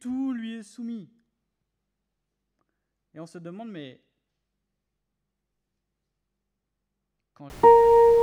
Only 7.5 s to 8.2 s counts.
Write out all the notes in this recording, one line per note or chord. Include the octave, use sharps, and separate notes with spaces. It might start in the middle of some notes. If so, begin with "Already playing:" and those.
A#4